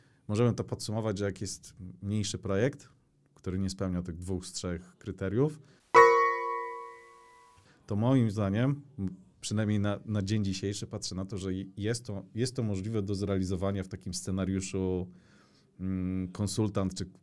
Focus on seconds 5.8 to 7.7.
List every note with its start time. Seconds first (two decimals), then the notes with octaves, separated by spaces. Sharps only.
5.95 F4 A#4 C5 B5 C#6 A#6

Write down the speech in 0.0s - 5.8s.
możemy to podsumować, że jak jest mniejszy projekt, który nie spełnia tych dwóch z trzech kryteriów,